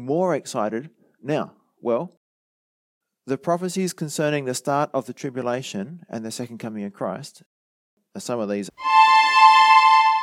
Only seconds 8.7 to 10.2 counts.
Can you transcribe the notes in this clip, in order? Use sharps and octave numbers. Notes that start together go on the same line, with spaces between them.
A5 C6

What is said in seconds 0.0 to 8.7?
more excited now? Well, the prophecies concerning the start of the tribulation and the second coming of Christ, some of these